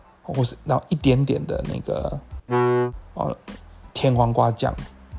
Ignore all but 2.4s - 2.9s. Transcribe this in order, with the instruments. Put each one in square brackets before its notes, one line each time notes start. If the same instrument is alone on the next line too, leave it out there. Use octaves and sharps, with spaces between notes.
[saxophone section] B2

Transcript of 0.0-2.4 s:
或是然后一点点的那个